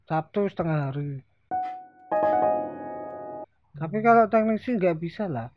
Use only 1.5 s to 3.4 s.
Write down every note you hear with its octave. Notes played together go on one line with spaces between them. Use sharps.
F#5
D#5 G#5
D#5 G#5
F#5
D#5 G#5